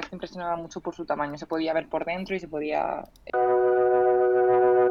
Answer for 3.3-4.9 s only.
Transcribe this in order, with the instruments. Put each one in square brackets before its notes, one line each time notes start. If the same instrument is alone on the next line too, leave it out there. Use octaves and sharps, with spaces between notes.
[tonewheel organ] F#4 B4 D#5 F#5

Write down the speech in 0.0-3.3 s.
es que impresionaba mucho por su tamaño. Se podía ver por dentro y se podía,